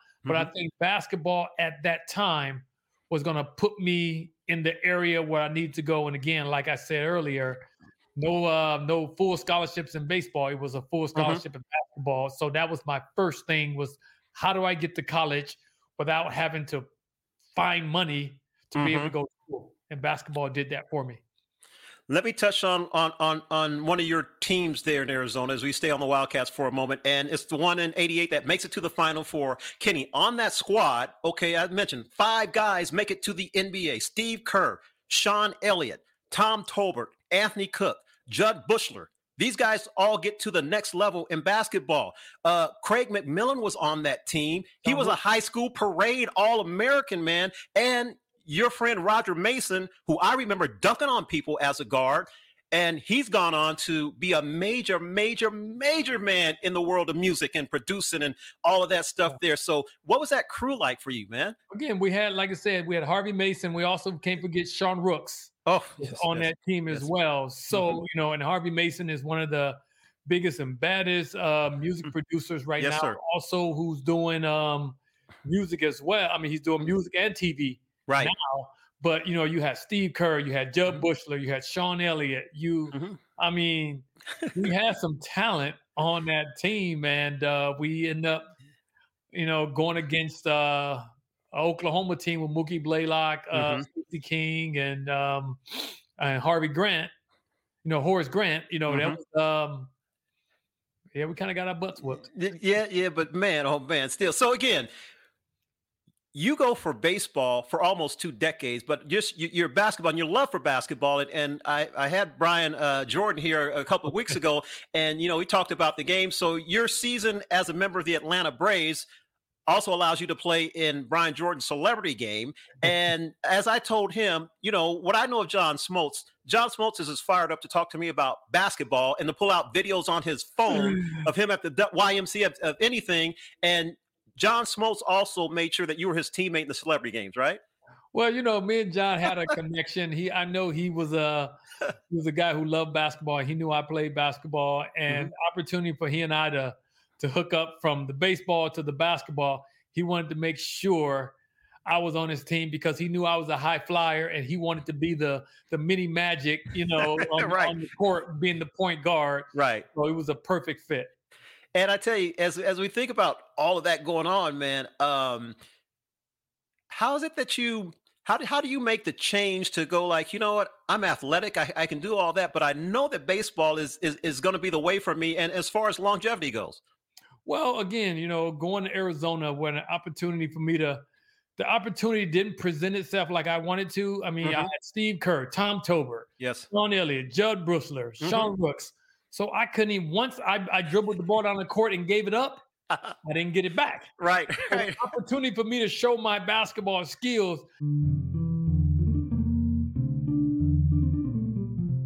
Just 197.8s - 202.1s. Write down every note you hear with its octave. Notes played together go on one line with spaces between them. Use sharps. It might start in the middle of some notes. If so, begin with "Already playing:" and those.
Already playing: D3
F2 C3
E3
E2 D3
F3
A3
D4
C4
E2 C3 A#3
A3
A#3
D2 C3 C4
D4
E2 D3
D4
C4
D4
C2 A#2 C4
A3
A3
G3
F3
C3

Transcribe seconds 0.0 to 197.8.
but mm-hmm. I think basketball at that time was going to put me in the area where I need to go. And again, like I said earlier, no uh, no full scholarships in baseball. It was a full mm-hmm. scholarship mm-hmm. in basketball. So that was my first thing was how do I get to college without having to find money to mm-hmm. be able to mm-hmm. go to school? And basketball did that for me. Let me touch on, on on on one of your teams there in Arizona as we stay on the Wildcats for a moment, and it's the one in '88 that makes it to the Final Four. Kenny, on that squad, okay, I mentioned five guys make it to the NBA: Steve Kerr, Sean Elliott, Tom Tolbert, Anthony Cook, Jud Buechler. These guys all get to the next level in basketball. Uh, Craig McMillan was on that team. He was a high school parade All American man, and your friend Roger Mason, who I remember dunking on people as a guard, and he's gone on to be a major, major, major man in the world of music and producing and all of that stuff there. So, what was that crew like for you, man? Again, we had, like I said, we had Harvey Mason. We also can't forget Sean Rooks. Oh, yes, on yes, that team yes. as well. So, mm-hmm. you know, and Harvey Mason is one of the biggest and baddest uh, music mm-hmm. producers right now. Sir. Also, who's doing um, music as well. I mean, he's doing music and TV right now. But you know, you had Steve Kerr, you had Jud mm-hmm. Buechler, you had Sean Elliott. You, mm-hmm. I mean, we had some talent on that team, and uh, we end up, you know, going against uh, Oklahoma team with Mookie Blaylock, uh, mm-hmm. King, and um, and Harvey Grant. You know, Horace Grant. You know, mm-hmm. that was. Um, yeah, we kind of got our butts whooped. Yeah, yeah, but man, oh man, still. So again, you go for baseball for almost two decades, but just your basketball and your love for basketball. And, and I, I, had Brian uh, Jordan here a couple of weeks ago, and you know we talked about the game. So your season as a member of the Atlanta Braves also allows you to play in Brian Jordan's celebrity game. And as I told him, you know what I know of John Smoltz. John Smoltz is as fired up to talk to me about basketball and to pull out videos on his phone of him at the YMCA of, of anything. And John Smoltz also made sure that you were his teammate in the celebrity games, right? Well, you know, me and John had a connection. He, I know he was a he was a guy who loved basketball. He knew I played basketball, and mm-hmm. opportunity for he and I to to hook up from the baseball to the basketball. He wanted to make sure I was on his team because he knew I was a high flyer, and he wanted to be the the mini magic, you know, on, right. on the court, being the point guard. Right. So it was a perfect fit. And I tell you, as as we think about all of that going on, man, um, how is it that you how do, how do you make the change to go like you know what? I'm athletic. I, I can do all that but i know that baseball is is, is going to be the way for me and as far as longevity goes. Well again you know going to arizona when an opportunity for me to the opportunity didn't present itself like i wanted to. I mean mm-hmm. i had steve kerr tom Tober, yes. Sean elliott Jud buechler mm-hmm. sean rooks so I couldn't even once I, I dribbled the ball down the court and gave it up, I didn't get it back. Right. right. opportunity for me to show my basketball skills